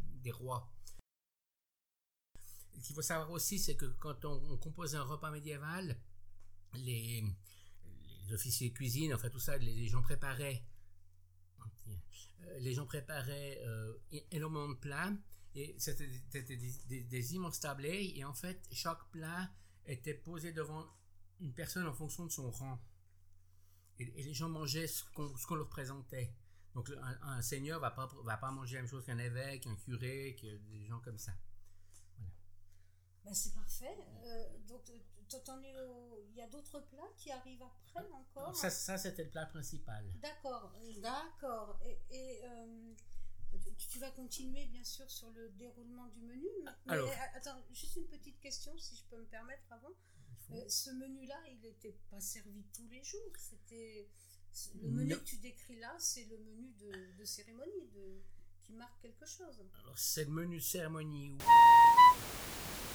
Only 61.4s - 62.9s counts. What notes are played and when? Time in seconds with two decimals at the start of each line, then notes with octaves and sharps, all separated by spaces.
61.49 A#5
61.98 B5